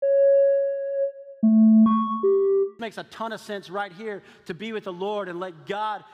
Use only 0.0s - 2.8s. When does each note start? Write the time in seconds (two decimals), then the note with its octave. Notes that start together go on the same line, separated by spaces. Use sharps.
0.02 C#5
1.43 A3
1.86 C#6
2.23 G4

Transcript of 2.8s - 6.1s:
makes a ton of sense right here to be with the Lord and let God